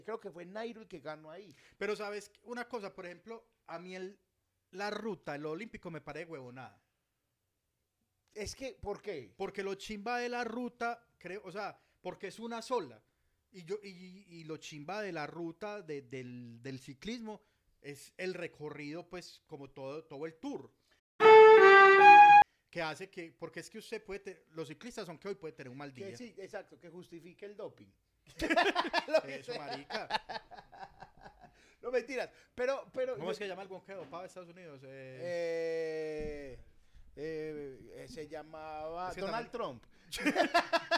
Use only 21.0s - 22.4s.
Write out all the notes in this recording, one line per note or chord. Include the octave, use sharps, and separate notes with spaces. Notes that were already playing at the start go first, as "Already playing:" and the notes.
A4
G4
G#5